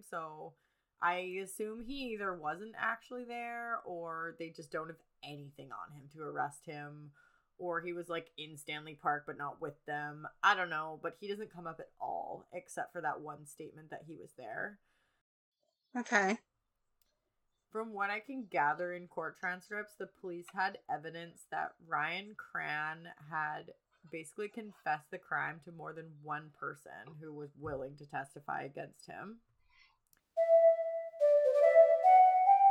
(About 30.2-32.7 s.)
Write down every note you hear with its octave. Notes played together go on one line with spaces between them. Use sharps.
E5
D5
C5
D5
E5
F#5
G5